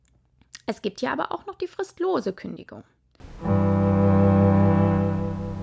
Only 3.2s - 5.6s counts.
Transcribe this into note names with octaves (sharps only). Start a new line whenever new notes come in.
G2 E3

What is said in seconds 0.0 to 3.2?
Es gibt ja aber auch noch die fristlose Kündigung.